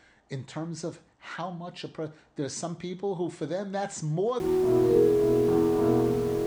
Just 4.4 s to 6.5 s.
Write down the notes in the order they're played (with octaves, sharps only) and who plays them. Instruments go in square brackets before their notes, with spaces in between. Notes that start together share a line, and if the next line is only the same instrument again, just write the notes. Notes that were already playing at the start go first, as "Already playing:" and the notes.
Already playing: [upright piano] E2 [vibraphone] F#4
[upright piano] B2 A#3 E4
[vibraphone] A#4
[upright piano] E2 [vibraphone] G#4
[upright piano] B2 A#3 E4
E2
B2 A#3 E4
E2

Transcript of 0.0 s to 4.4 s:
in terms of how much a per- there's some people who for them that's more